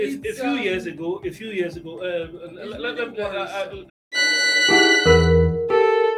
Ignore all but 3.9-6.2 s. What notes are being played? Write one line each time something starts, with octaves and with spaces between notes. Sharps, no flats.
F#6 B6
D#4 E4 G4 G#4 F#5
E2 A#4 B4
G4 A4 A#4